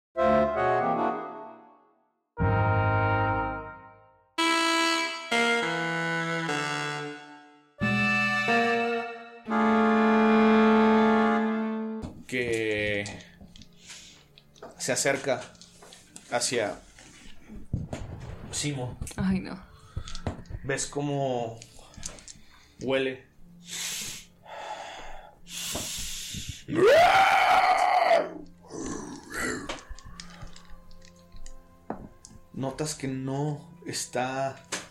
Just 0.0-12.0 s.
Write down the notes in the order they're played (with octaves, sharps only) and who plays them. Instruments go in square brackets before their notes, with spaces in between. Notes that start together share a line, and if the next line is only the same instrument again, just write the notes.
[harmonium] D2 F4 C5 E5
B2 F#4 G#4 C#5 D#5 F#5
E3 A#3 C4 G4
A#3 D4 E4 F#4 G#4
[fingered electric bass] G#1 F#2 [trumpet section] C4 D#4 A#4
[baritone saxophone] E4
A#3
E3
D3
[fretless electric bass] B2 G#3 [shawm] D5 [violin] F#5 E6
[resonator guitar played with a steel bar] A#3
[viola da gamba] A3 [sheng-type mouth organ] D4 F4 G#4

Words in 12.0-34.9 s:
que se acerca hacia Simo. Ay, no. ¿Ves cómo huele? Notas que no está